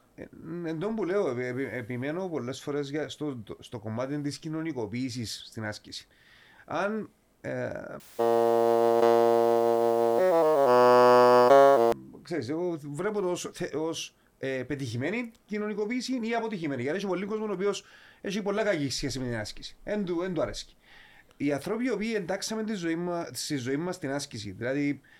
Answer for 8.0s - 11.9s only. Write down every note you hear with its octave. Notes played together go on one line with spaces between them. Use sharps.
A#2
A#2
F#3
E3
D#3
C#3
B2
C#3
A#2